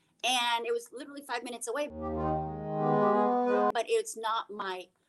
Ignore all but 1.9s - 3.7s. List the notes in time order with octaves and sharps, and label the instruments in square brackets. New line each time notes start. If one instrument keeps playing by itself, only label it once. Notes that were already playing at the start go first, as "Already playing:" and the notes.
Already playing: [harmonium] D#2
G4
D#3 F4
D#4
G#3
B3 G4
G4
B3 G#4
G#3 B4
C5